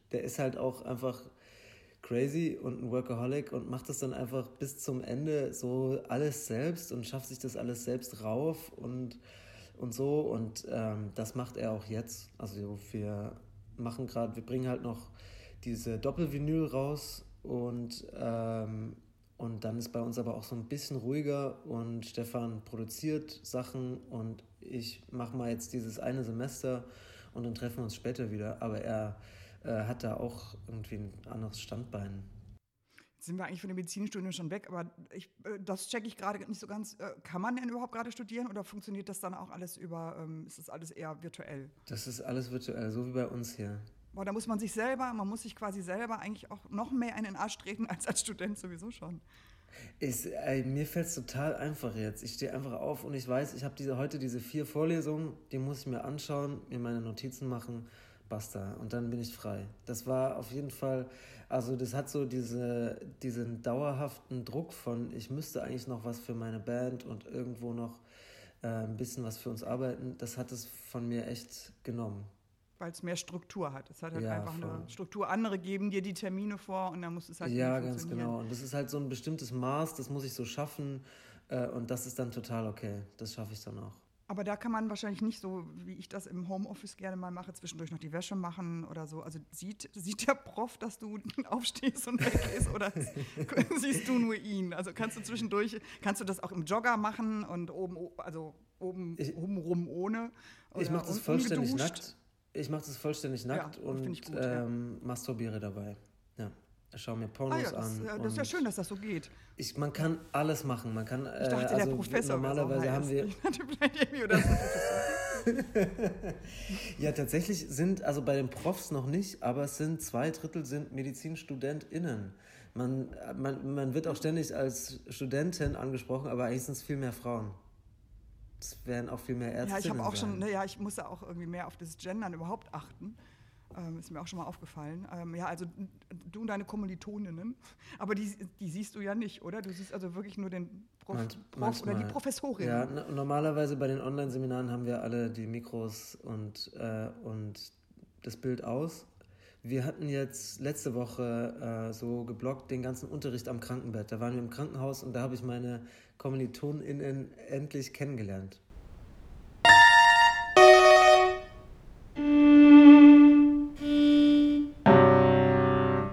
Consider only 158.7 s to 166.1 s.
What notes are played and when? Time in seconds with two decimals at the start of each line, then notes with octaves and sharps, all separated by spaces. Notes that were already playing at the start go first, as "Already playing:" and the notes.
159.65 F5 A#5 A6
160.57 F#4 D#5
162.22 D4
163.80 D4
164.86 G2 C3 F#3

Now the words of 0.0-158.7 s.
Der ist halt auch einfach crazy und ein Workaholic und macht das dann einfach bis zum Ende so alles selbst und schafft sich das alles selbst rauf und, und so. Und ähm, das macht er auch jetzt. Also wir machen gerade, wir bringen halt noch diese Doppelvinyl raus und, ähm, und dann ist bei uns aber auch so ein bisschen ruhiger und Stefan produziert Sachen und ich mache mal jetzt dieses eine Semester und dann treffen wir uns später wieder. Aber er äh, hat da auch irgendwie ein anderes Standbein. Jetzt sind wir eigentlich von dem Medizinstudium schon weg, aber ich, äh, das checke ich gerade nicht so ganz. Äh, kann man denn überhaupt gerade studieren oder funktioniert das dann auch alles über, ähm, ist das alles eher virtuell? Das ist alles virtuell, so wie bei uns hier. Boah, da muss man sich selber, man muss sich quasi selber eigentlich auch noch mehr in den Arsch treten als als Student sowieso schon. Ist, ey, mir fällt es total einfach jetzt. Ich stehe einfach auf und ich weiß, ich habe diese, heute diese vier Vorlesungen, die muss ich mir anschauen, mir meine Notizen machen, basta. Und dann bin ich frei. Das war auf jeden Fall, also das hat so diese, diesen dauerhaften Druck von, ich müsste eigentlich noch was für meine Band und irgendwo noch äh, ein bisschen was für uns arbeiten. Das hat es von mir echt genommen weil es mehr Struktur hat. Es hat halt ja, einfach voll. eine Struktur. Andere geben dir die Termine vor und dann muss es halt Ja, ganz genau. Und das ist halt so ein bestimmtes Maß, das muss ich so schaffen äh, und das ist dann total okay. Das schaffe ich dann auch. Aber da kann man wahrscheinlich nicht so, wie ich das im Homeoffice gerne mal mache, zwischendurch noch die Wäsche machen oder so. Also sieht, sieht der Prof, dass du aufstehst und weggehst oder siehst du nur ihn? Also kannst du zwischendurch, kannst du das auch im Jogger machen und oben, also oben, ich, oben rum ohne? ich mache das vollständig nackt. Ich mache das vollständig nackt ja, und gut, ähm, ja. masturbiere dabei. Ja. Ich schaue mir Pornos ah, ja, das, an. Das ist ja schön, dass das so geht. Ich, man kann alles machen. Man kann, ich dachte, äh, also der Professor normalerweise haben wir. ja, tatsächlich sind, also bei den Profs noch nicht, aber es sind zwei Drittel sind MedizinstudentInnen. Man, man, man wird auch ständig als Studentin angesprochen, aber eigentlich sind es viel mehr Frauen. Es werden auch viel mehr Ärzte. Ja, ich habe auch sein. schon, ne, ja, ich muss auch irgendwie mehr auf das Gendern überhaupt achten. Ähm, ist mir auch schon mal aufgefallen. Ähm, ja, also du und deine Kommilitoninnen, aber die, die siehst du ja nicht, oder? Du siehst also wirklich nur den Prof, Prof oder die Professorin. Ja, normalerweise bei den Online-Seminaren haben wir alle die Mikros und, äh, und das Bild aus. Wir hatten jetzt letzte Woche äh, so geblockt den ganzen Unterricht am Krankenbett. Da waren wir im Krankenhaus und da habe ich meine KommilitonInnen endlich kennengelernt.